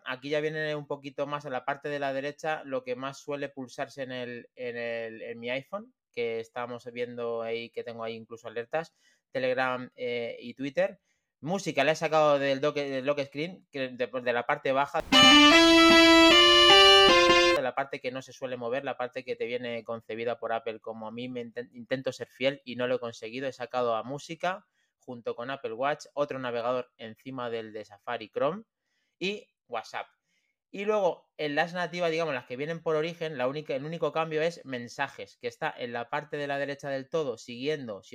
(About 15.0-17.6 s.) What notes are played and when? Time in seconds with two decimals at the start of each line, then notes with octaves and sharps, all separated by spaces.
15.13 C4 D5
15.23 C4
15.31 D4
15.51 E4 E5
15.91 E4
16.31 F4 D5
16.70 G4
17.09 F4 C5
17.29 F4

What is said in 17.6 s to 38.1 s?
de la parte que no se suele mover, la parte que te viene concebida por Apple. Como a mí me intent, intento ser fiel y no lo he conseguido, he sacado a música junto con Apple Watch, otro navegador encima del de Safari Chrome y WhatsApp. Y luego en las nativas, digamos, las que vienen por origen, la única, el único cambio es mensajes, que está en la parte de la derecha del todo, siguiendo, si